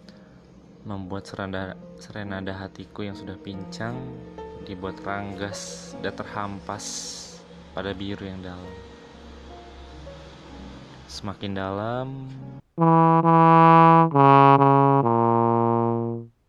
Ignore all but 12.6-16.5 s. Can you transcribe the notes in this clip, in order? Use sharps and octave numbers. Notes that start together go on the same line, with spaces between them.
E3
E3
C#3
C#3
A#2